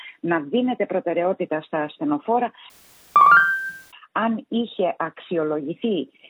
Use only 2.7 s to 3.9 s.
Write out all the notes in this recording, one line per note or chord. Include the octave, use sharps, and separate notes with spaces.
D6
C#6
D6
F6
G6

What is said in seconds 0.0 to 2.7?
να δίνεται προτεραιότητα στα ασθενοφόρα